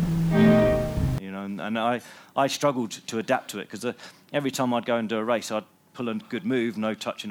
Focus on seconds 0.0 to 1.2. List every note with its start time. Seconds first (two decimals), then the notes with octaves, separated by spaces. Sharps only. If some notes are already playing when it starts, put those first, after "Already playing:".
Already playing: E3
0.31 B2 A3 D#4 G4
0.64 D#3
0.97 C3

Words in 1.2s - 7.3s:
You know, and, and I I struggled to adapt to it because uh, every time I'd go and do a race, I'd pull a good move, no touching